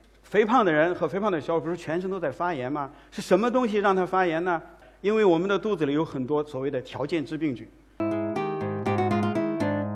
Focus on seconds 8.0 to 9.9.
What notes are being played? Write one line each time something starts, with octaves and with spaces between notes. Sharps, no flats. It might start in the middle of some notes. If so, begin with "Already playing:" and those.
Already playing: G#2 E4
G#3
D#3 G4
G#2
G#2 G4
F#4
G#3 F4
F4
D#3 E4
G#2 D4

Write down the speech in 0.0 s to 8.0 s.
肥胖的人和肥胖的小鼠不是全身都在发炎吗？是什么东西让它发炎呢？因为我们的肚子里有很多所谓的条件致病菌，